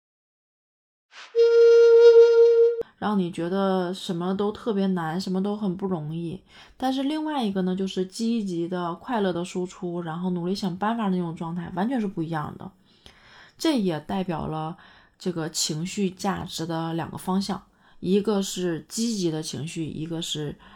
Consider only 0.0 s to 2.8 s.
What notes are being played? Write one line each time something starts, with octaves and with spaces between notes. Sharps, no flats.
A#4